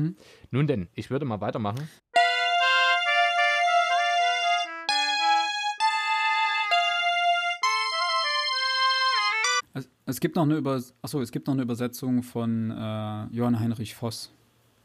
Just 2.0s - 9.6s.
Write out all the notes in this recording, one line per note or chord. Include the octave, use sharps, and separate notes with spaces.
B4 F5
C5
D5
D5
E5
C5
D5
B4
G#4
E4
D4 G#5
E4
G#4 A5
F5
A4 C6
E5
F5
E5
D5
C5
G#4
A4
B4 D6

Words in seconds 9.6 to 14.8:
Also, es gibt noch eine Über Achso, es gibt noch eine Übersetzung von äh, Johann Heinrich Voss.